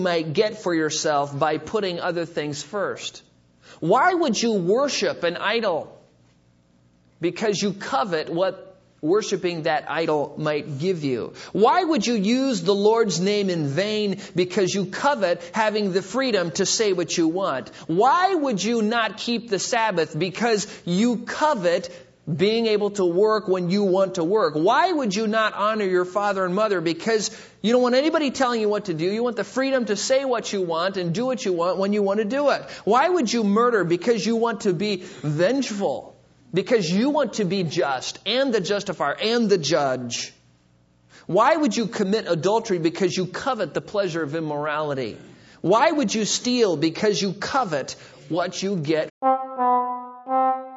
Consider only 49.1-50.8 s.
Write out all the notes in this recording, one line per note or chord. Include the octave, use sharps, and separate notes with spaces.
C4
B3
C4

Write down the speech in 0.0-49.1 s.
might get for yourself by putting other things first. Why would you worship an idol? Because you covet what worshiping that idol might give you. Why would you use the Lord's name in vain? Because you covet having the freedom to say what you want. Why would you not keep the Sabbath? Because you covet being able to work when you want to work. Why would you not honor your father and mother? Because you don't want anybody telling you what to do. You want the freedom to say what you want and do what you want when you want to do it. Why would you murder? Because you want to be vengeful because you want to be just and the justifier and the judge. Why would you commit adultery? Because you covet the pleasure of immorality. Why would you steal? Because you covet what you get